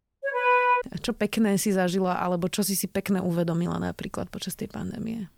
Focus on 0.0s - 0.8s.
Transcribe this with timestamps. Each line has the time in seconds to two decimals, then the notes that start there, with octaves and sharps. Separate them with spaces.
0.24 C#5
0.32 B4